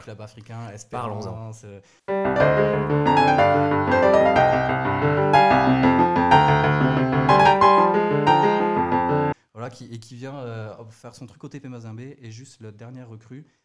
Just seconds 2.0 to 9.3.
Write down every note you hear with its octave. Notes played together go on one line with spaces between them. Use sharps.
G3
C2
D5
D2 C5 D#5
G#3
D2
D3
F2 A#5
D3 G#5
G5
G2 D5 F5
D3
G2
F2 C5
G3 D5
D#5
F2
F5
C2 D#5 G5
C2
C2
G2
D3
G3
G3 F5 G#5
C2
C3
F2
F3
F2
D2 G5 A#5
D2
D2
C3
C3
D2
G3 G#5 C6
G#5
G3 G5 A#5
G3 G#5 C6
F3
G#3
D3
F3 G5 A#5
G#3
F3
F2
F2
D3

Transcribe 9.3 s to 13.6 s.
voilà, qui, et qui vient faire son truc au TP Mazembe. Et juste la dernière recrue,